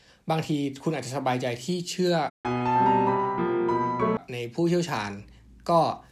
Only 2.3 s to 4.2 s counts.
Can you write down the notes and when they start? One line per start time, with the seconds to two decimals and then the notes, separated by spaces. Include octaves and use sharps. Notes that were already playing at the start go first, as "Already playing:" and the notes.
2.45 B2 G#5
2.66 A5
2.76 G3 C4
2.86 A#5
3.07 C3 B5
3.38 F3 A#3
3.68 B2 B5
4.00 F#3 A3 C#6